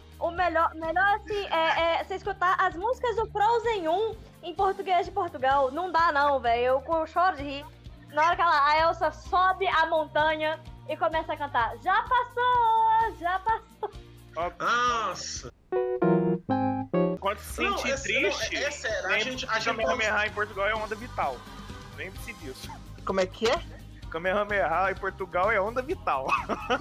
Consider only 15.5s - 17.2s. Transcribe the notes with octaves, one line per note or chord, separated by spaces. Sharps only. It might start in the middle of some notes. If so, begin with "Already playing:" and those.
F#4 B4
E3 F#3 E4 F4 A#4
G#2 C4 G5 G#5
F3 D#4 G4 C#5